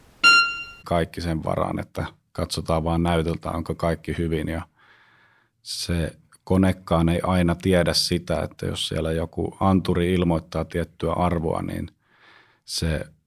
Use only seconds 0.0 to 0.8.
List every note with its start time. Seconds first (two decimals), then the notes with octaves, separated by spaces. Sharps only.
0.24 F6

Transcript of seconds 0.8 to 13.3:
kaikki sen varaan, että katsotaan vaan näytöltä, onko kaikki hyvin ja se konekkaan ei aina tiedä sitä, että jos siellä joku anturi ilmoittaa tiettyä arvoa, niin se